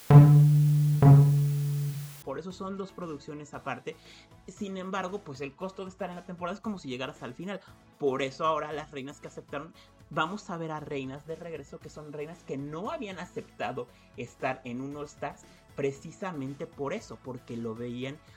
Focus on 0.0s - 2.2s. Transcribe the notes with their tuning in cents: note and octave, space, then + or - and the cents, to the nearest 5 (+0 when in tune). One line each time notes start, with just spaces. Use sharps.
D3 +10
D3 -40